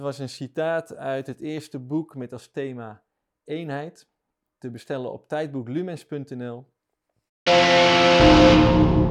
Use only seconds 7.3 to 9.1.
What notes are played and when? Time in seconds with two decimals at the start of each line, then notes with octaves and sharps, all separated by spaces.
7.47 F2 E3 F3
8.19 D1 A#1 B2 D#4